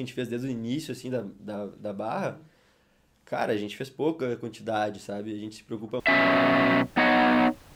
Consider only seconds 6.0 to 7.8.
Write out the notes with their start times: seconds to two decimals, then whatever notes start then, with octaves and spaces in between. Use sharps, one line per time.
6.07 B2 F#3 C#4 E5
6.97 B3 D#4 C#5 D#5 F#5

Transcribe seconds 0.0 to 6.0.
gente fez desde o início, assim, da, da, da barra, cara, a gente fez pouca quantidade, sabe? A gente se preocupa